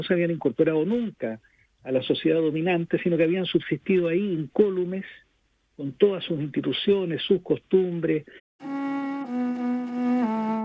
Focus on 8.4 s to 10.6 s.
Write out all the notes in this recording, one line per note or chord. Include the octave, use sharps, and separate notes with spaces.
C#4
B3
B3
B3
A3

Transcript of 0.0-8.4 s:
se habían incorporado nunca a la sociedad dominante, sino que habían subsistido ahí incólumes, con todas sus instituciones, sus costumbres,